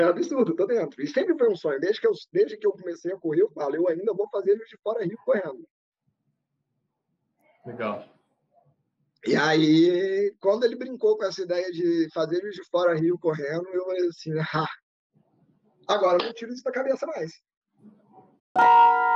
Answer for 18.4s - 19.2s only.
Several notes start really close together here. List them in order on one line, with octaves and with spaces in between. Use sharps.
F#5 A#4 B5 A#5